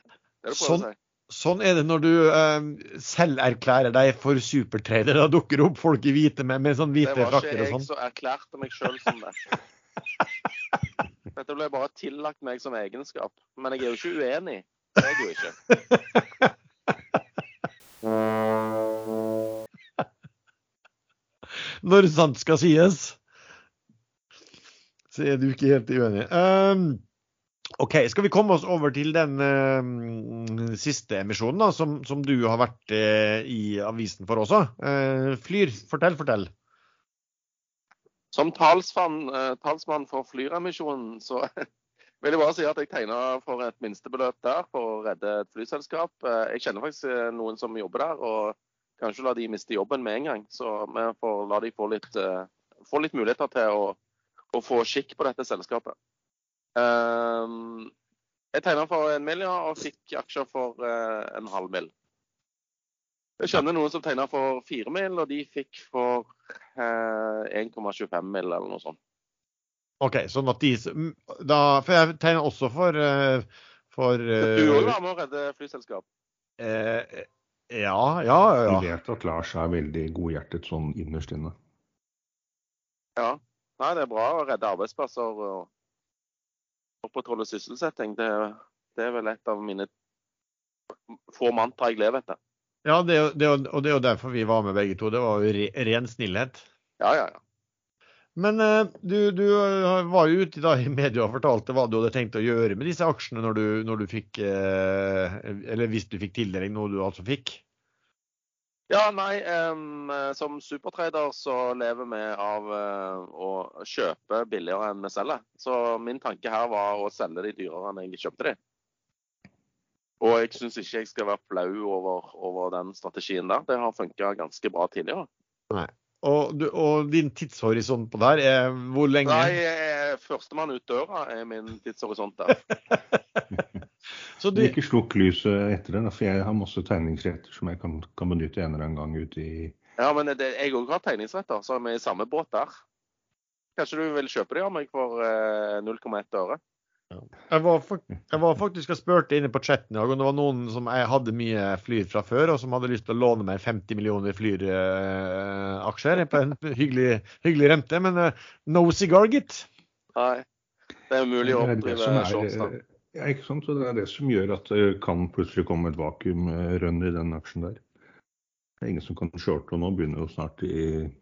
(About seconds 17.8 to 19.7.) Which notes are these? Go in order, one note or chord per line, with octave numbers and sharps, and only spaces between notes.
A2
A2